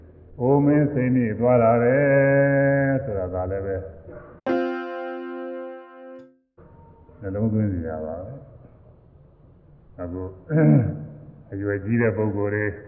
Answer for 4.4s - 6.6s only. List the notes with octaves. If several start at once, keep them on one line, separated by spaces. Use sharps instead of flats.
C4 F4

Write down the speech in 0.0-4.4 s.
အိုမင်းစိတ်နေသွားတာပဲဆိုတာကလည်းပဲ